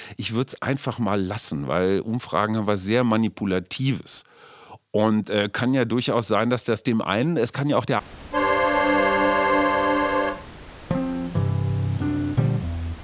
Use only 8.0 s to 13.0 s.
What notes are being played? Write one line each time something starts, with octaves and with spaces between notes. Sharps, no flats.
G2 D4 C5 C#5 C6
F3 C4
G2 C3 E3
C2 F#2 D4
A#2 D3 F3 G3
E2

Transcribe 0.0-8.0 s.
ich würde es einfach mal lassen, weil Umfragen haben was sehr Manipulatives. Und äh, kann ja durchaus sein, dass das dem einen, es kann ja auch der